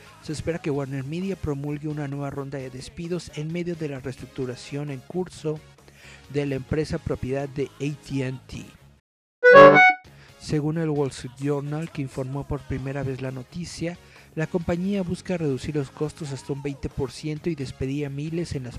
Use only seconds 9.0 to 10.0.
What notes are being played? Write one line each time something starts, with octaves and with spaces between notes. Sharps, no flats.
B4
D2 D3 G3 C#5
F#5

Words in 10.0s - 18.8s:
Según el Wall Street Journal, que informó por primera vez la noticia, la compañía busca reducir los costos hasta un 20% y despedir a miles en las